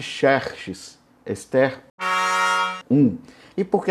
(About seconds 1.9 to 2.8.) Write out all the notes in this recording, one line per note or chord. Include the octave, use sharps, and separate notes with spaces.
F#3 G#3 A#4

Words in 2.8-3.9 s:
1. E por que